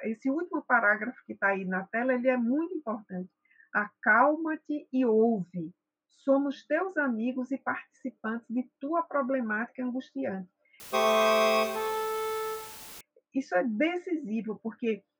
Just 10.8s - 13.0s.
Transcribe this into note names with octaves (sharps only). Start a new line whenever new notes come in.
A3 G4 C5 C#6 D#6
A4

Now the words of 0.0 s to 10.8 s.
Esse último parágrafo que está aí na tela, ele é muito importante. Acalma-te e ouve. Somos teus amigos e participantes de tua problemática angustiante.